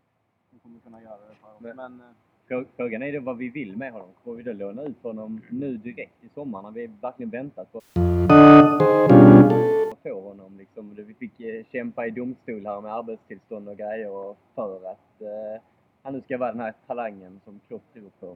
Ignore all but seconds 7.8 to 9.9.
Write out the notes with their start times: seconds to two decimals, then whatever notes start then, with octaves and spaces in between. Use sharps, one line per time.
7.96 F2
8.30 D3 D4 A4 D#5 F#5 D#6
8.80 D#3 G#4 C5
9.09 B2 G3 C#4 D4 F4 G#4
9.50 A4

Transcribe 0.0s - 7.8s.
som kommer kunna göra det för oss. Men- eh, Frågan är då vad vi vill med honom. Får vi då låna ut honom nu direkt i sommar när vi verkligen väntat på